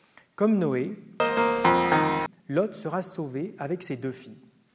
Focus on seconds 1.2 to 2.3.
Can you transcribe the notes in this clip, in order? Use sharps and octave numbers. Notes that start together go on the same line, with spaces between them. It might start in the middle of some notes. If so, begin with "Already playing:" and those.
Already playing: A#3 C5 D#5
A#3
F2
D#3